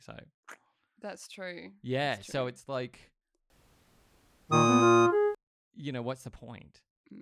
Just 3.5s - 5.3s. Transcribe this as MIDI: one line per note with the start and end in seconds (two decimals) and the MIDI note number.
4.52 5.06 46
4.52 4.62 51
4.52 5.06 87
4.69 4.77 59
4.81 5.10 65
5.12 5.28 68